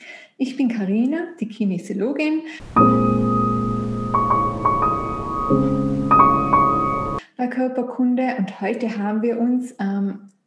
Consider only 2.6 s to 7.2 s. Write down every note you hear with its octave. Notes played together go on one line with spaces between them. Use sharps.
A#2 G#3 C4 D#6
C#6
C#6
C#6
D#6
C#3 G#3 C4
D#6
C#6
C#6